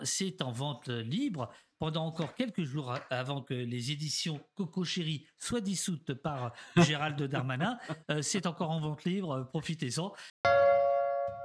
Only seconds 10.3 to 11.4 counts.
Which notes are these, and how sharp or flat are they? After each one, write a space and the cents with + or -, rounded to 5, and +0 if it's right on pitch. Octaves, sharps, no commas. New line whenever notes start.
C#5 +20 F5 -15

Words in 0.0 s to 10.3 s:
C'est en vente libre pendant encore quelques jours avant que les éditions Coco Chéri soient dissoutes par Gérald Darmanin. Euh, c'est encore en vente libre, profitez-en.